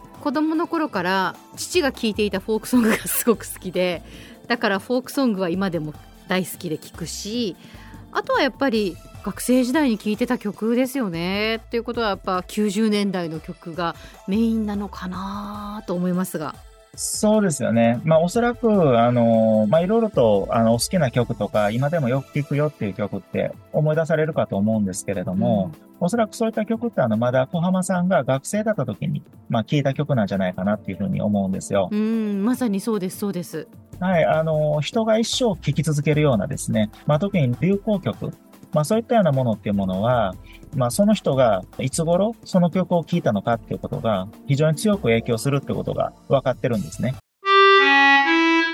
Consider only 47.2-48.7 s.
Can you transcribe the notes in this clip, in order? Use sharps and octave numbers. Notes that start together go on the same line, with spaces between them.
G4
C#4
E4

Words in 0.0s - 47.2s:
子供の頃から父が聴いていたフォークソングがすごく好きで、だからフォークソングは今でも大好きで聴くし あとはやっぱり学生時代に聴いてた曲ですよねっていうことはやっぱ90年代の曲が メインなのかなと思いますが。そうですよね。まあおそらく、あの、まあいろいろと、あの、お好きな曲とか、今でもよく聴くよっていう曲って思い出されるかと思うんですけれども、うん、おそらくそういった曲ってあの、まだ小浜さんが学生だった時に、まあ聴いた曲なんじゃないかなっていうふうに思うんですよ。うん、まさにそうです、そうです。はい、あの、人が一生聴き続けるようなですね、まあ、特に流行曲、まあ、そういったようなものっていうものは、まあ、その人がいつ頃その曲を聴いたのかっていうことが非常に強く影響するってことが分かってるんですね。